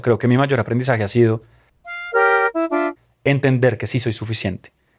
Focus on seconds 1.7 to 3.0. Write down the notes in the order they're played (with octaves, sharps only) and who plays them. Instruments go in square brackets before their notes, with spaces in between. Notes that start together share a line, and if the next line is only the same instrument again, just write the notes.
[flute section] F5
G4 A#4 C#5 F6
E4
D4 F4 E5